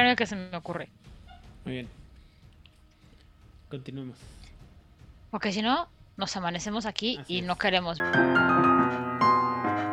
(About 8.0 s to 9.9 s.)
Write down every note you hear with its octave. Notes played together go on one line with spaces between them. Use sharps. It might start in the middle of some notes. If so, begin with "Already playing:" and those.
Already playing: F2 G#6
C3 F3 G6
F2 F6
D#6
C3 F3
D#6
B2
B2 C6
G#2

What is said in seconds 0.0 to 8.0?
la única que se me ocurre. Muy bien. Continuemos. Porque si no, nos amanecemos aquí Así y es. no queremos,